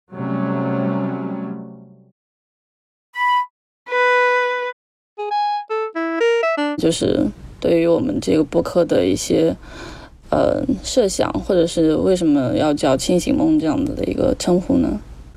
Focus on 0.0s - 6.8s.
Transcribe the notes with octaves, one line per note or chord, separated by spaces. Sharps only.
C3 F#3 G3 A3 C#4
B5
B4
G#4
G#5
A4
E4
A#4
E5
D4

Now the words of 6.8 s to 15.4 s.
就是。对于我们这个播客的一些呃设想，或者是为什么要叫“清醒梦”这样子的一个称呼呢？